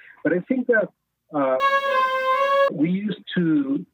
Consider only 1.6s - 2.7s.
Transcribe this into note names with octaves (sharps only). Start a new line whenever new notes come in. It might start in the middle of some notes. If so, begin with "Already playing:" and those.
Already playing: C#5
C5
C#5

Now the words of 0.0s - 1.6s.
But I think that uh,